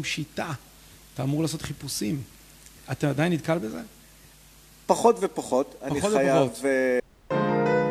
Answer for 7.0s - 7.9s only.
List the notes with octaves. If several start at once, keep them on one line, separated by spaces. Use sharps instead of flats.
D3 F3 G#3 C5
A#4
B4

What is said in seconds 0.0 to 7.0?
שיטה. אתה אמור לעשות חיפושים. אתה עדיין נתקל בזה? פחות ופחות. אני פחות חייב ופחות. אה,